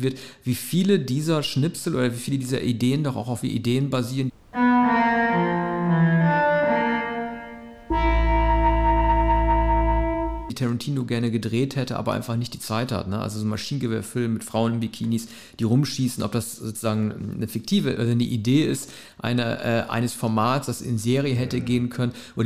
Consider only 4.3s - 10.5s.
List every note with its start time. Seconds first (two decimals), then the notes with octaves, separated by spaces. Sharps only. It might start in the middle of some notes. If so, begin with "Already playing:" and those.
4.54 B3
4.85 A#3
5.34 F3
5.87 E3
6.23 D4
6.66 A#3
7.90 A1 E4 A#5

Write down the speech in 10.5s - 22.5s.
die Tarantino gerne gedreht hätte, aber einfach nicht die Zeit hat. Ne? Also so ein Maschinengewehrfilm mit Frauen in Bikinis, die rumschießen, ob das sozusagen eine fiktive, also eine Idee ist, eine, äh, eines Formats, das in Serie hätte gehen können oder